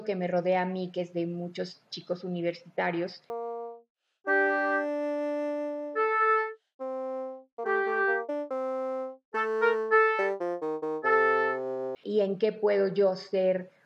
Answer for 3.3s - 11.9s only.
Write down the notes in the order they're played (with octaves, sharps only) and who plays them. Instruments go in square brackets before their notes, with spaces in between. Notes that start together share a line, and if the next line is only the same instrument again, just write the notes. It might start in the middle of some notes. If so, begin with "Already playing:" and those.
Already playing: [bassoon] A#3
[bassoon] D4 [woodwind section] G4
[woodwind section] A4
[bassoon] C4
A#3
[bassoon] A3 [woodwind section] G4
[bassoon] A3
A#3
D4
C4
[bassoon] A3 [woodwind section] A4
[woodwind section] A#4
A4
[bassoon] G3
F3
D#3
D#3
[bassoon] C3 [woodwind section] A4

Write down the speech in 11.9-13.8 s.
y en qué puedo yo ser